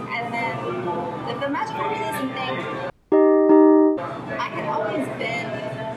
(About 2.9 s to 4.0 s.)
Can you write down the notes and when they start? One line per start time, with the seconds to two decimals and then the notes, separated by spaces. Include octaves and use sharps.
3.12 D#4 G4 D#5
3.49 D#4 G4 D#5